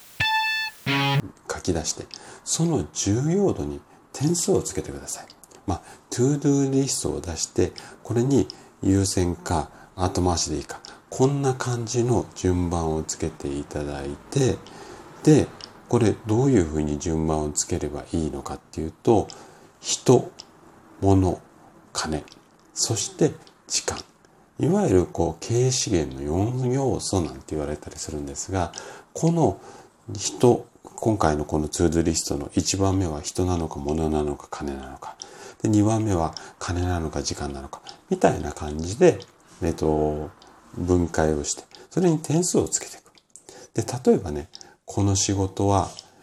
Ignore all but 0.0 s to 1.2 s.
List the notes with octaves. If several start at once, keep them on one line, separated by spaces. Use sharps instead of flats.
A5
C#3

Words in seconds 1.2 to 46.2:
書き出して、その重要度に点数をつけてください。まあ、 to do リストを出して、これに優先か後回しでいいか、こんな感じの順番をつけていただいて、で、これどういうふうに順番をつければいいのかっていうと、人、物、金、そして時間。いわゆるこう経営資源の4要素なんて言われたりするんですが、この 人、今回のこのツードリストの1番目は人なのか物なのか金なのか。で、2番目は金なのか時間なのか。みたいな感じで、えっと、分解をして、それに点数をつけていく。で、例えばね、この仕事は